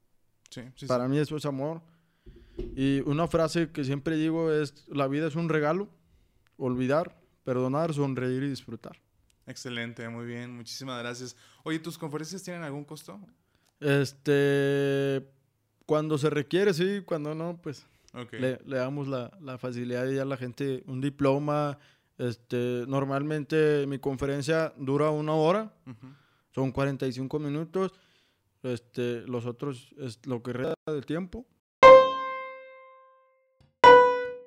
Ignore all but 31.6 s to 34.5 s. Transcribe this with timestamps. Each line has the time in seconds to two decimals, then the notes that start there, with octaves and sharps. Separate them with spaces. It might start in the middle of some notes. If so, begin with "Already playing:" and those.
31.83 C5
33.84 B4